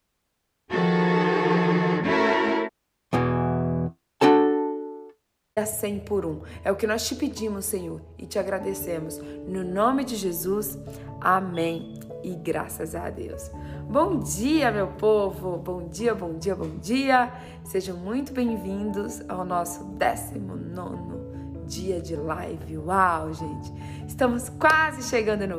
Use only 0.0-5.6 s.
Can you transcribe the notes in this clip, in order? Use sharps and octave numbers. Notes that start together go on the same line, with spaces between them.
D#3 F3 F#4 G#4 A4
A3 C#4 E4 F#4 A4 A#4
E2 B2 E3
D4 F#4 A4 A5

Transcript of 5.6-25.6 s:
a 100 por um. É o que nós te pedimos, Senhor, e te agradecemos. No nome de Jesus, amém e graças a Deus. Bom dia, meu povo! Bom dia, bom dia, bom dia! Sejam muito bem-vindos ao nosso 19 dia de live. Uau, gente! Estamos quase chegando no